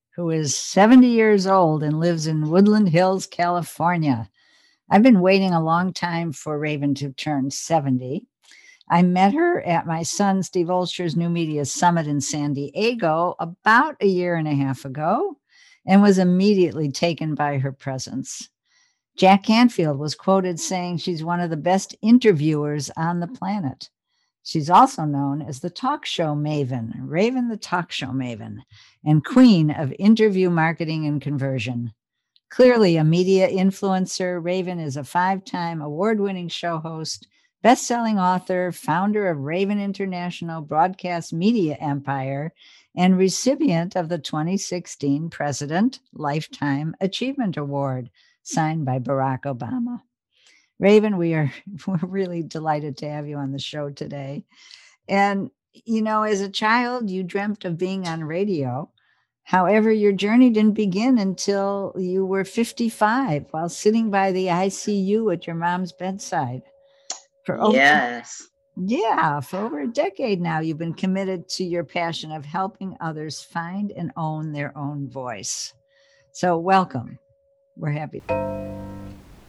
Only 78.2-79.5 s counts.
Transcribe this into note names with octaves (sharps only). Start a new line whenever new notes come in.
G1 C5 E5 A#5 D#7